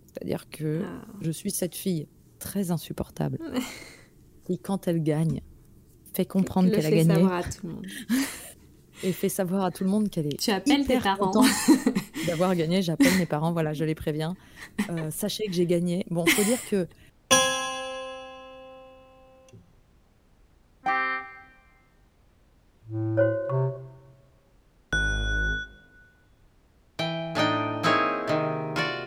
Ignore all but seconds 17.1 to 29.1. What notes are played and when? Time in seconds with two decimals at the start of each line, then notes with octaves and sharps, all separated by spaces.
17.31 C4 G#5
20.86 C4 G4 G5
22.85 A2
23.17 F#4 C5 C#5
23.49 C3 C#6
24.93 G#1 F#6
26.99 E3 G5
27.35 A2 D4 D#4 G5
27.83 A#3 C4 D#4 E4 G#4 C#5
28.27 C3 D#3
28.76 F4 F#4 D5